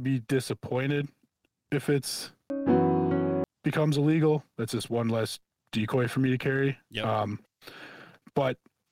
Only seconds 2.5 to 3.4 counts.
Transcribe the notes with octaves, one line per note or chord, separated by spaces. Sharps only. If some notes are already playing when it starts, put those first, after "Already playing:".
Already playing: C#4 D#4
F#2 E3 B3 F#4
C#4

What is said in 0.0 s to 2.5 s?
be disappointed if it's